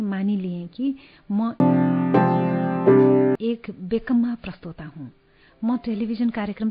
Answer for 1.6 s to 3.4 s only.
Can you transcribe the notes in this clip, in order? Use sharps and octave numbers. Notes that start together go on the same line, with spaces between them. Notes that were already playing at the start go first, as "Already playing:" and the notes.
Already playing: C3 F3 D4
C3 F3 C4
C3 G3 D4